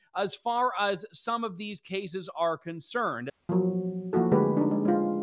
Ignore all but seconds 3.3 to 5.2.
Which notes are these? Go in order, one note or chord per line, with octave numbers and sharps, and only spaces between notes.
F3 F#3
F3 A#3 E4 F#4 A4
D3 G#3 A3 G4 G#4 B4
D4 D#4
G#3
G#3 F4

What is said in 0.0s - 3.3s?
as far as some of these cases are concerned.